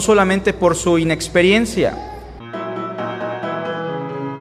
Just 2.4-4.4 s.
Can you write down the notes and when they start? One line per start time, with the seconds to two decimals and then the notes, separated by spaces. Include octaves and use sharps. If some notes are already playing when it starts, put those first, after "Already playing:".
Already playing: A#2
2.53 F#3 E4
2.76 F#3 E4
2.98 A#2 D#4 F#4
3.20 A#2 D#4 F#4
3.43 E3 E4
3.65 E3
3.88 C#3
4.09 C#3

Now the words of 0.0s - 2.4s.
solamente por su inexperiencia,